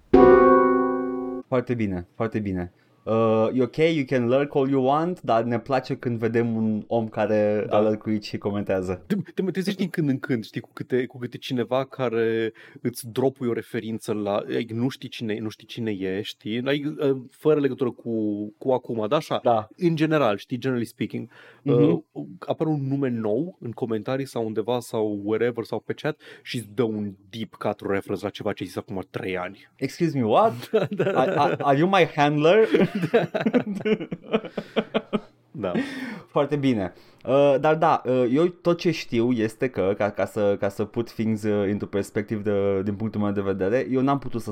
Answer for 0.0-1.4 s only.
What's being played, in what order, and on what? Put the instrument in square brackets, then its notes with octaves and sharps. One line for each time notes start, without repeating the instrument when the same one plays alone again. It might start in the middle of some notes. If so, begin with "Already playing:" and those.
[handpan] C4 F#4 G4 B4